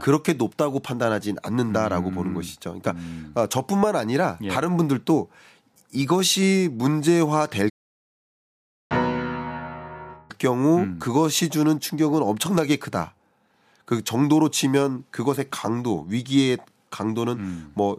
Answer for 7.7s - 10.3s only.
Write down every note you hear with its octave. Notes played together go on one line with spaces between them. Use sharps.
D#2 B2 F#3 B4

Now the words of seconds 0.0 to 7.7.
그렇게 높다고 판단하진 않는다라고 음. 보는 것이죠. 그러니까 어, 저뿐만 아니라 예. 다른 분들도 이것이 문제화 될